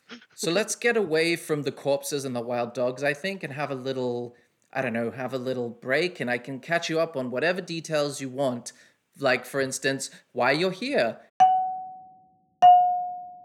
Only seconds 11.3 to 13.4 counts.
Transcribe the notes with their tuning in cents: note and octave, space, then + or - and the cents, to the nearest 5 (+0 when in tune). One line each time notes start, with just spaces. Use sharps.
F#5 +15
F#5 -45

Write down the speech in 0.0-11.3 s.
So let's get away from the corpses and the wild dogs, I think, and have a little, I don't know, have a little break, and I can catch you up on whatever details you want. Like, for instance, why you're here.